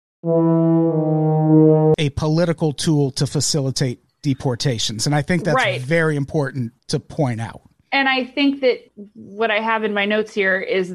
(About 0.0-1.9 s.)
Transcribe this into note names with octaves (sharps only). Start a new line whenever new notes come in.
E3
D#3
D#3